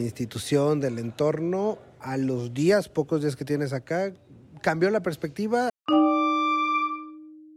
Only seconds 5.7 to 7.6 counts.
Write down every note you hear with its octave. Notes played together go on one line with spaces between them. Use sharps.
D#4 D5 G5 D6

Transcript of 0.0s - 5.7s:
institución, del entorno, a los días, pocos días que tienes acá, ¿cambió la perspectiva?